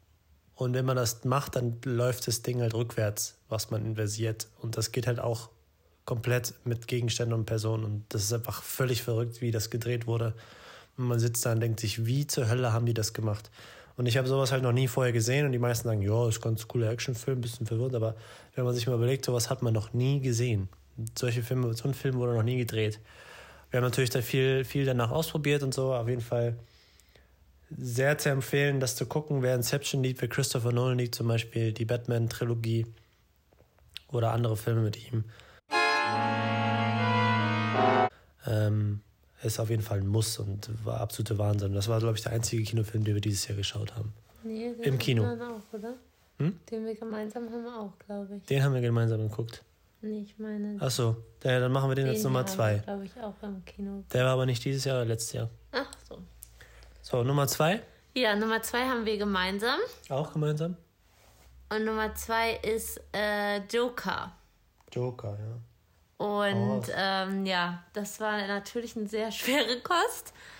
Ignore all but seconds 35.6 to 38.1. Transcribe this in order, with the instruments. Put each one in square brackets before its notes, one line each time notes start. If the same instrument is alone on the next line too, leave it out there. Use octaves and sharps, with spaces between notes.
[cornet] D4 [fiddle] F4 G#5 [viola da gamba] A4
[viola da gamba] A2 [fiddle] A3 A#3 [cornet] C#4
[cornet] B4
D#4
[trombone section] C3 G#3 B3 [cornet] F#4